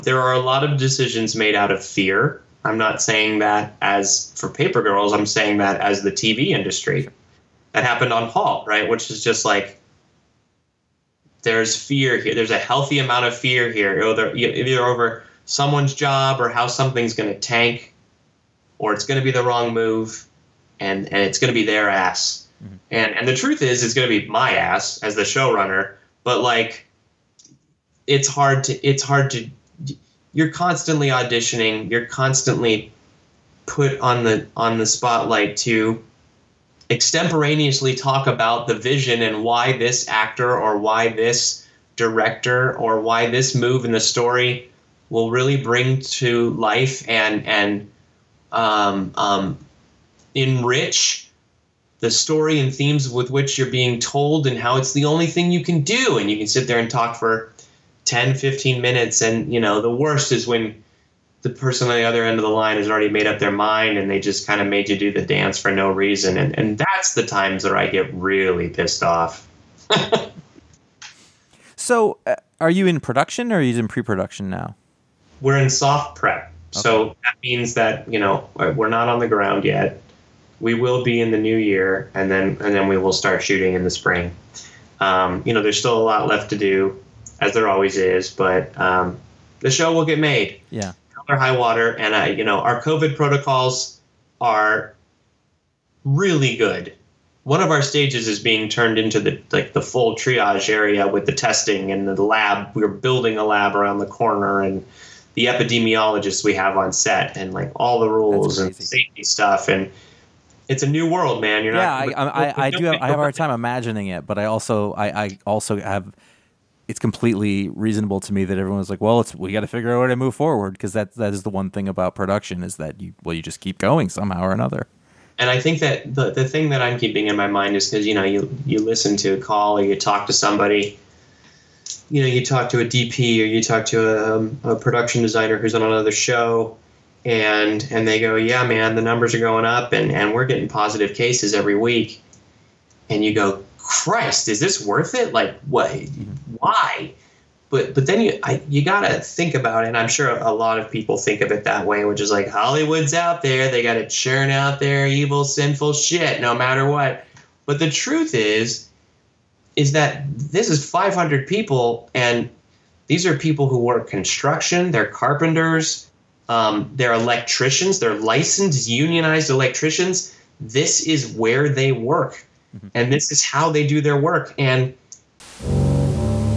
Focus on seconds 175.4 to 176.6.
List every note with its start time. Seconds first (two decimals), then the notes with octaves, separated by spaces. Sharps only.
175.61 F#1 C#2
176.12 D2 G#2